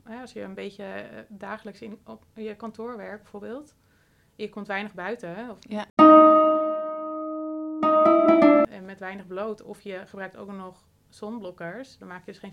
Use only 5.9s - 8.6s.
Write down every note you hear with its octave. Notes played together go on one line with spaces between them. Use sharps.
D#4
D#4
E4
E4
D4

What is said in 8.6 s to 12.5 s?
en met weinig bloot, of je gebruikt ook nog zonblokkers, dan maak je dus geen